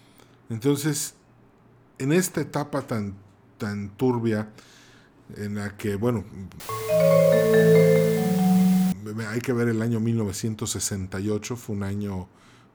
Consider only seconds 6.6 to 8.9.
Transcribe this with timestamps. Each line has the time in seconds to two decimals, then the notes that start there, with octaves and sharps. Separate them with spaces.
6.69 A2
6.89 E3 D#5
7.00 C#5
7.11 A2 C5
7.32 A3 A4
7.54 E3 A4
7.75 A3 C5
7.96 A3
8.17 F#3
8.39 F#3
8.60 A2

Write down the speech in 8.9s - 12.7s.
hay que ver el año 1968, fue un año